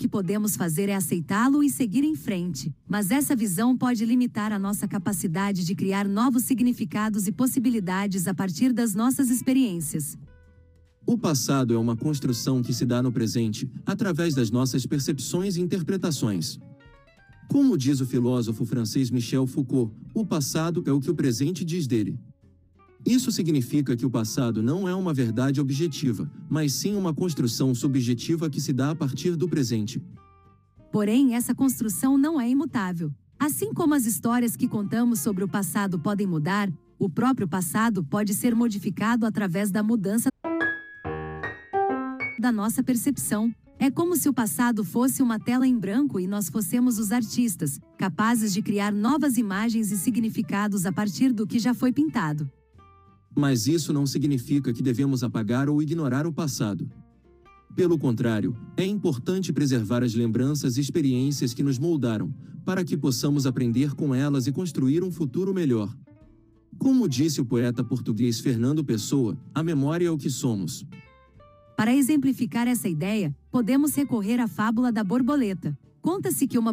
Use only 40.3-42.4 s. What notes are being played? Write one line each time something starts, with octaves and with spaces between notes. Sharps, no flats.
E4
G#6
D#2
A#6
G4
C4
C#7